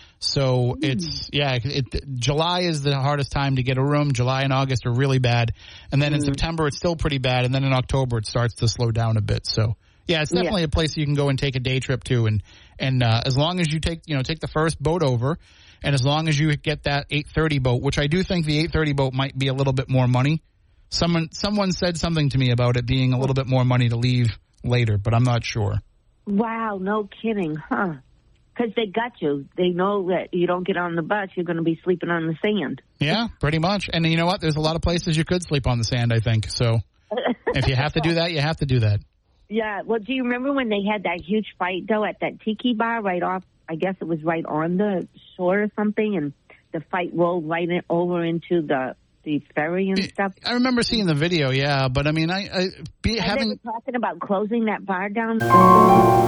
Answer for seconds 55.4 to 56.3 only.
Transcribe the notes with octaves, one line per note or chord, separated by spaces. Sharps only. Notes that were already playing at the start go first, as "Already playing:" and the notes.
Already playing: A#2 G6
F#3 C6
C#6
A3
G5
A#2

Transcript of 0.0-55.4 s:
So it's yeah, it, July is the hardest time to get a room. July and August are really bad, and then in September it's still pretty bad, and then in October it starts to slow down a bit. So yeah, it's definitely a place you can go and take a day trip to, and and uh, as long as you take you know take the first boat over, and as long as you get that eight thirty boat, which I do think the eight thirty boat might be a little bit more money. Someone someone said something to me about it being a little bit more money to leave later, but I'm not sure. Wow, no kidding, huh? Because they got you. They know that you don't get on the bus, you're going to be sleeping on the sand. Yeah, pretty much. And you know what? There's a lot of places you could sleep on the sand. I think so. if you have to do that, you have to do that. Yeah. Well, do you remember when they had that huge fight though at that tiki bar right off? I guess it was right on the shore or something, and the fight rolled right in, over into the the ferry and stuff. I remember seeing the video. Yeah, but I mean, I, I be having they were talking about closing that bar down.